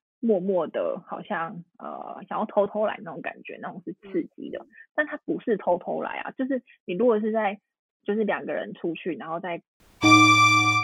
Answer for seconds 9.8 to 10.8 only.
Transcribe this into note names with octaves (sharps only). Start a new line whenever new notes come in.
A2 D#4 F#5 D6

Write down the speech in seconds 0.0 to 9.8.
默默的，好像呃想要偷偷来那种感觉，那种是刺激的，但他不是偷偷来啊，就是你如果是在就是两个人出去，然后在